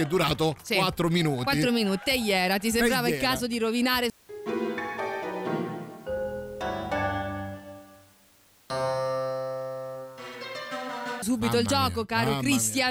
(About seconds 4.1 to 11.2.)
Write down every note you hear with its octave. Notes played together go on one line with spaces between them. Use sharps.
G#4
A3 A#3 E4 F4 G4 B4
G#5 C#6 A6 C#7
G4 A4 D5 D#5 G5
F#3 D#4 B4
B2 D#3 F3 A3 A#3
E1 G#4 C5
G1 D2 F#3 G3 E4
G2 D4 D5 F5 G5 G#6
C3
A#2
C5
D5
B3
A#3
A#3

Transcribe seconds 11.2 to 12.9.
subito il Mamma gioco, mia, caro mamma Christian?